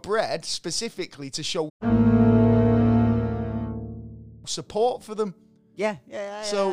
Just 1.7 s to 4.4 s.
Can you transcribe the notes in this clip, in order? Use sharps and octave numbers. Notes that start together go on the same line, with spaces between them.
A1 D2 A2 A3 A#3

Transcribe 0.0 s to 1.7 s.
bred specifically to show